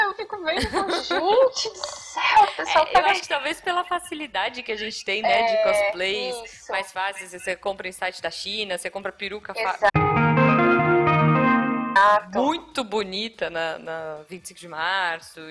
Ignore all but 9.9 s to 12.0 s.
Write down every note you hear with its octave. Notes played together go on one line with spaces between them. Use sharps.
D#3 G#4
A#3 A#4
A#3 C4 C5
D#5
F4 F5
D#3 F4 F5
D#4 D#5
A#3
C4 C5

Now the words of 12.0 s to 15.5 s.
muito bonita na, na 25 de março.